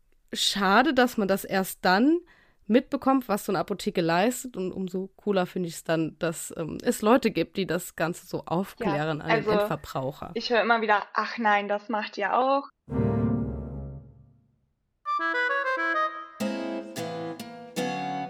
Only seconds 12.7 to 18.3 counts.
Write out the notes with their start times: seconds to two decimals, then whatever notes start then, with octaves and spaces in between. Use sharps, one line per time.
12.90 D2 A2 C3 G3 A#3
13.39 C#2
15.07 D6
15.20 E4
15.34 B4
15.50 C#5
15.64 C5
15.78 E4
15.95 D#5
16.40 G#3 A#3 C4 E4 C5 C#5
16.96 A2 C3 E3 B3 F5
17.39 A#3
17.76 D3 F#3 B3 C#4 F5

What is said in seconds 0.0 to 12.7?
schade, dass man das erst dann mitbekommt, was so eine Apotheke leistet. Und umso cooler finde ich es dann, dass ähm, es Leute gibt, die das Ganze so aufklären ja, also, an den Endverbraucher. Ich höre immer wieder, ach nein, das macht ihr auch.